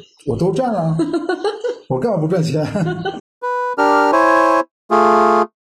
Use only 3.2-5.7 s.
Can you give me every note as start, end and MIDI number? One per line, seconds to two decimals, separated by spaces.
3.42 3.73 71
3.78 4.11 62
3.78 4.11 67
3.78 4.11 70
3.78 4.11 89
4.12 4.60 64
4.12 4.60 72
4.12 4.60 73
4.12 4.60 80
4.91 5.42 57
4.91 5.42 65
4.91 5.42 68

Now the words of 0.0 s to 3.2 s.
我都赚了，我干嘛不赚钱？